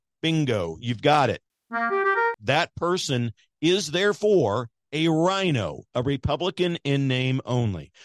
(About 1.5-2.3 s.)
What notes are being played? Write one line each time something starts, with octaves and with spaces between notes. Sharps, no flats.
A#3
G4
G4
A#4